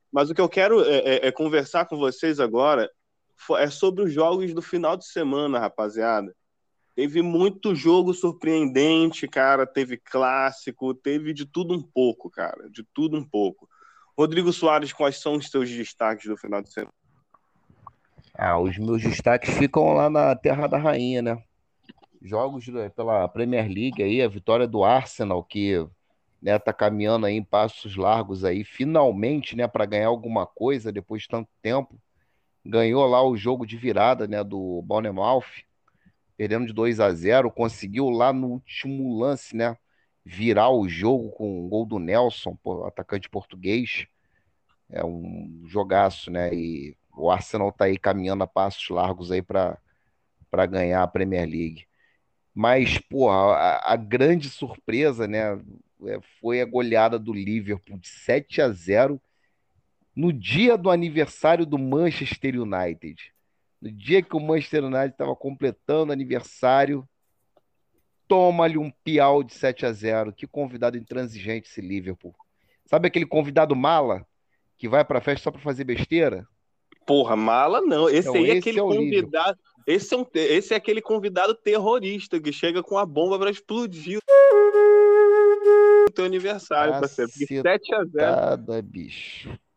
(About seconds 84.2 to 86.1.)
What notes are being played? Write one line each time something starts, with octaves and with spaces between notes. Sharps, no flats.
C#5
G#4
G#4
G#4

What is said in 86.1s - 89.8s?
o teu aniversário, parceiro. Porque 7x0. bicho.